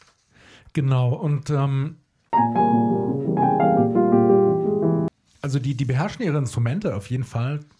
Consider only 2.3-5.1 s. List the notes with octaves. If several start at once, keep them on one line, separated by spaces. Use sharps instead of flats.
A#5
A#2 G#5
G3 A#3 G#5
A#2
G3 A#3
C#3
E3 G3 A#3
G#5
C#3 G5
E3 G3 A#3 F5
A#2 G4
G3 A#3 F4
A#2 G4
G3 A#3 G4
E3
G#3
E3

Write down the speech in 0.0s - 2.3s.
Genau, und ähm,